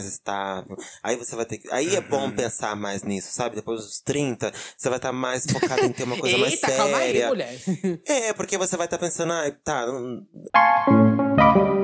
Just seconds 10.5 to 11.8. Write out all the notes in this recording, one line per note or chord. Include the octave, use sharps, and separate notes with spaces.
F5 G#5 A5 C6 C#6
A2 C#4
C#4
D2 D#5 F5 B5 D6
G3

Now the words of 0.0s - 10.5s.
estável. Aí você vai ter que. Aí é bom Uhum. pensar mais nisso, sabe? Depois dos 30, você vai estar mais focado em ter uma coisa mais Eita, séria. calma aí, mulher. É, porque você vai estar pensando, ah, tá, não,